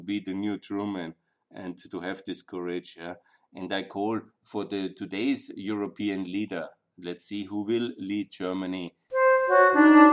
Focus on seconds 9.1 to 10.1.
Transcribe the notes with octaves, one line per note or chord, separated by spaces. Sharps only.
C5
F#4 C#5
D4 D#4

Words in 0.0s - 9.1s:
be the new Truman and to have this courage. Yeah? And I call for the today's European leader. Let's see who will lead Germany